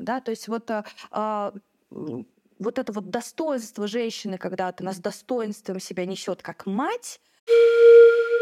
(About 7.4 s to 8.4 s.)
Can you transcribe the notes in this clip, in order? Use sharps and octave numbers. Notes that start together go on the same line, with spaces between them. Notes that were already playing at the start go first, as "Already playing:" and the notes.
A#4